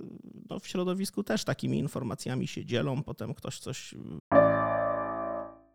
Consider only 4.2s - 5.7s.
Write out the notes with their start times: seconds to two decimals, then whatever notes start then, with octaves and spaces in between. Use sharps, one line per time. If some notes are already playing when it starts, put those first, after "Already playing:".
4.32 A1 D5